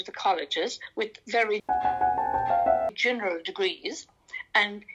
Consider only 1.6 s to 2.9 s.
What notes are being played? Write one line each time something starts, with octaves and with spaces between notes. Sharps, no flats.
F#5 G#5
F#5 G#5
F#5 G#5
G5 A5
G5 A5
F5 G5
E5 F#5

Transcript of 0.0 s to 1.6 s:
the colleges with very